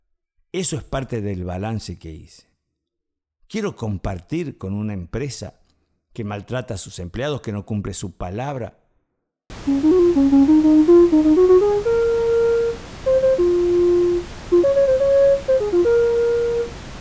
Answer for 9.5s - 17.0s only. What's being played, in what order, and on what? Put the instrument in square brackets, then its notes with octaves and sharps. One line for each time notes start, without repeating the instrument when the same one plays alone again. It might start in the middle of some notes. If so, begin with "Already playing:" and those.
[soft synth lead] C#4
D#4
F#4
F4
C#4
C#4
D#4
D#4
F4
D#4
D#4
F#4
F#4
G#4
A#4
C5
C5
F4
F4
C#5
C#5
C5
C#5
C5
G#4
F4
A#4